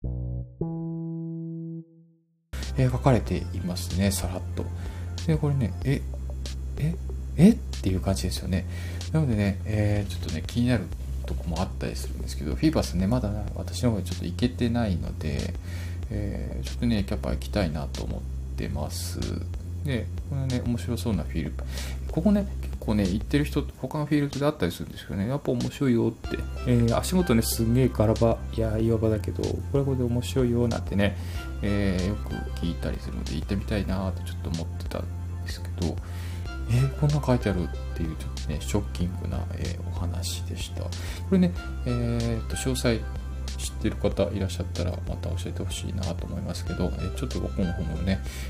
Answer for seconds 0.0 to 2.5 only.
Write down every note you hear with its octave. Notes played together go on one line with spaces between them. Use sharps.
B1
E3